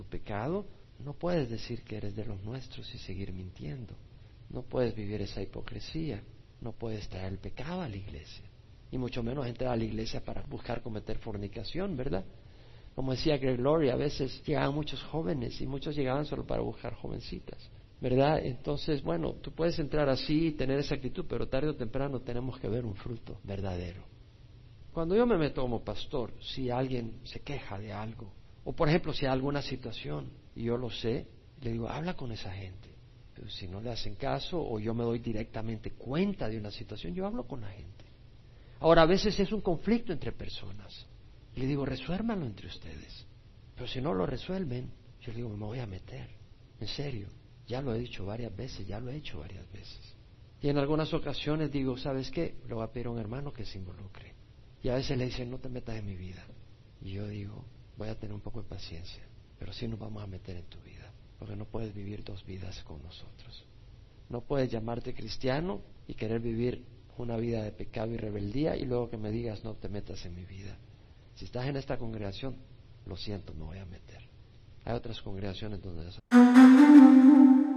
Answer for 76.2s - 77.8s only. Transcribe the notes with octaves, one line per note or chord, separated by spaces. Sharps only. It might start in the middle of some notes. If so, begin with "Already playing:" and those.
B3
C4
D4
D4
C4
C4
D4
C4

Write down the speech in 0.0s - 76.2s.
pecado, no puedes decir que eres de los nuestros y seguir mintiendo. No puedes vivir esa hipocresía. No puedes traer el pecado a la iglesia. Y mucho menos entrar a la iglesia para buscar cometer fornicación, ¿verdad? Como decía Greg Laurie, a veces llegaban muchos jóvenes y muchos llegaban solo para buscar jovencitas, ¿verdad? Entonces, bueno, tú puedes entrar así y tener esa actitud, pero tarde o temprano tenemos que ver un fruto verdadero. Cuando yo me meto como pastor, si alguien se queja de algo, o por ejemplo si hay alguna situación y yo lo sé, le digo, habla con esa gente. Pero si no le hacen caso o yo me doy directamente cuenta de una situación, yo hablo con la gente. Ahora, a veces es un conflicto entre personas. Le digo, resuélvanlo entre ustedes. Pero si no lo resuelven, yo le digo, me voy a meter. En serio, ya lo he dicho varias veces, ya lo he hecho varias veces. Y en algunas ocasiones digo, ¿sabes qué? Le voy a pedir a un hermano que se involucre. Y a veces le dicen, no te metas en mi vida. Y yo digo, voy a tener un poco de paciencia, pero sí nos vamos a meter en tu vida, porque no puedes vivir dos vidas con nosotros. No puedes llamarte cristiano y querer vivir una vida de pecado y rebeldía y luego que me digas, no te metas en mi vida. Si estás en esta congregación, lo siento, me voy a meter. Hay otras congregaciones donde